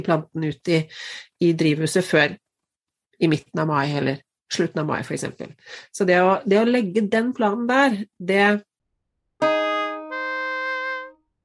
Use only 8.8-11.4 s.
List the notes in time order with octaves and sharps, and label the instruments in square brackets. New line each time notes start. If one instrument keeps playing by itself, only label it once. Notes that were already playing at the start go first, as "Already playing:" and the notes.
[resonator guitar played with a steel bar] D#4 [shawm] G#4
[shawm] C5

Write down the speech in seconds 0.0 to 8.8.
planten ut i, i, drivhuset før i midten av mai eller slutten av mai, f.eks. Så det å, det å, legge den planen der, det,